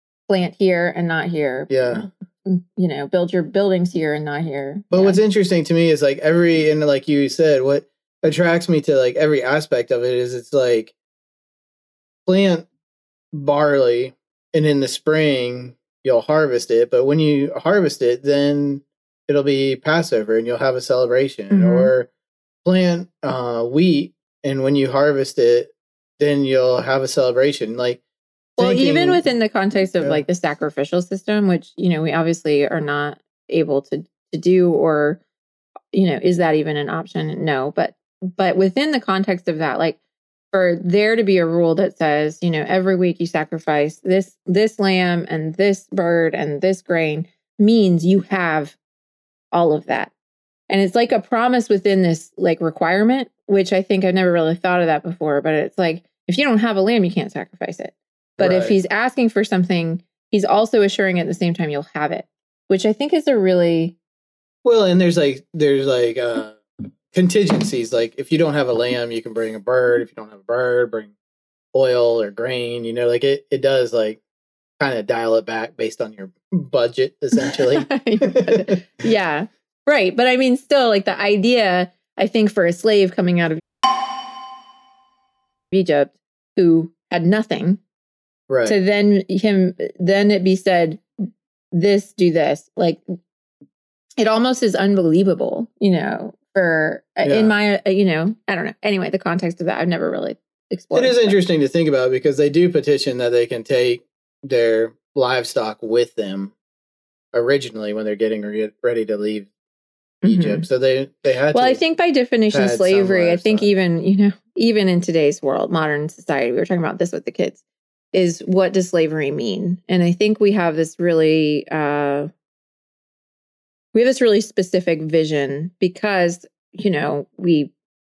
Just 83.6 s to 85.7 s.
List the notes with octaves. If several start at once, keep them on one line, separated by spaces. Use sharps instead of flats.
G5 C6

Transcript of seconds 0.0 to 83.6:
Plant here and not here. yeah. You know, build your buildings here and not here. But Yeah. what's interesting to me is like every and like you said, what attracts me to like every aspect of it is it's like plant barley and in the spring you'll harvest it but when you harvest it then it'll be passover and you'll have a celebration Mhm. or plant uh, wheat and when you harvest it then you'll have a celebration like Well, thinking- even within the context of Yeah. like the sacrificial system, which you know we obviously are not able to to do, or you know, is that even an option? No, but but within the context of that, like for there to be a rule that says, you know, every week you sacrifice this this lamb and this bird and this grain means you have all of that. And it's like a promise within this like requirement, which I think I've never really thought of that before, but it's like if you don't have a lamb, you can't sacrifice it. But if he's asking for something, he's also assuring at the same time you'll have it, which I think is a really Well, and there's like there's like uh contingencies. Like if you don't have a lamb, you can bring a bird. If you don't have a bird, bring oil or grain. You know, like it it does like kind of dial it back based on your budget, essentially. yeah, right. But I mean, still, like the idea, I think for a slave coming out of